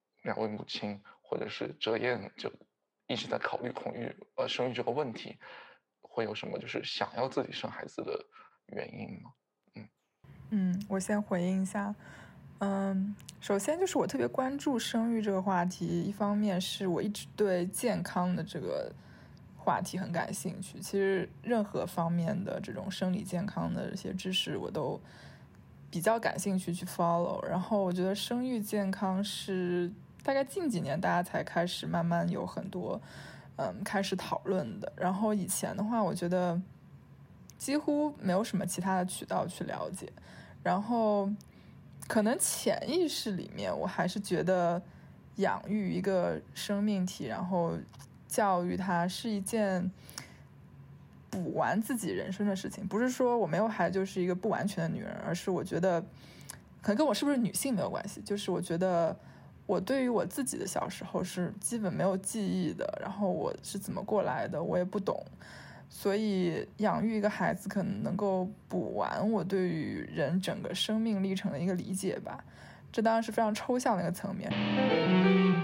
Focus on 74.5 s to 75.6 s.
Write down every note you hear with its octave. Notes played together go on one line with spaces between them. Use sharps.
G#3 D4
C4
E3 A4 A#4
F#3
G4